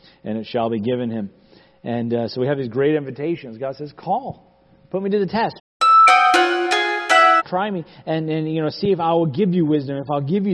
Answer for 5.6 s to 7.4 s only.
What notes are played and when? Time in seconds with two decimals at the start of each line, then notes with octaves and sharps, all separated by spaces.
5.81 E6
6.08 F#5 G5 D#6
6.34 F4 C#5 F#5
6.71 F4 G#4
7.10 E4 E5 F#5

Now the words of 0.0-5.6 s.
and it shall be given him. And uh, so we have these great invitations. God says, call. Put me to the test.